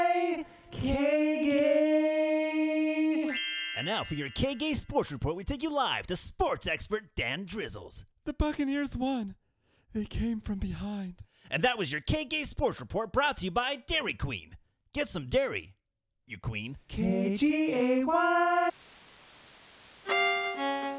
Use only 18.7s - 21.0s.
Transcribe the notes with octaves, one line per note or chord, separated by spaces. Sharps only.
G4 F5
C#4